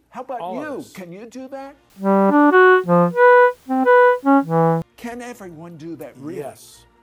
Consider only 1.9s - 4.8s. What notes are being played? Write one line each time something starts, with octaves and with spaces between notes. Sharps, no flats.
G3
D4
F#4
F3
B4
C4
B4
C#4
E3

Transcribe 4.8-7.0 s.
Can everyone do that really? Yes,